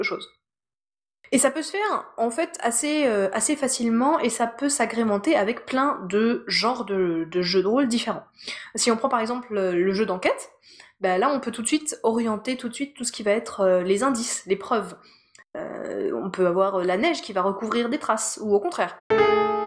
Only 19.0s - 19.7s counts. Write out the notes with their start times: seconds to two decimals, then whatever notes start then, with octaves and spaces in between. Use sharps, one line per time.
19.10 A3 A4
19.18 G#4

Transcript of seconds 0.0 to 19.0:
chose. Et ça peut se faire en fait assez, euh, assez facilement et ça peut s'agrémenter avec plein de genres de, de jeux de rôle différents. Si on prend par exemple le, le jeu d'enquête, ben là on peut tout de suite orienter tout de suite tout ce qui va être euh, les indices, les preuves. Euh, on peut avoir euh, la neige qui va recouvrir des traces, ou au contraire,